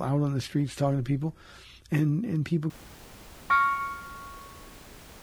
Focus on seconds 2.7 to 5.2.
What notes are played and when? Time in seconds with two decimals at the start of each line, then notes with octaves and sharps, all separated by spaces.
3.50 C#6 F6 A#6 C#7 D7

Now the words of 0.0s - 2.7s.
out on the streets talking to people, and and people